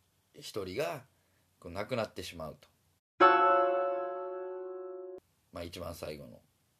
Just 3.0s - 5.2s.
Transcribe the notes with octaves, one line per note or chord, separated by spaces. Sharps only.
F4 F#4 C#5 F#5 A5 E6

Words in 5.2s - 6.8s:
まあ、一番最後の、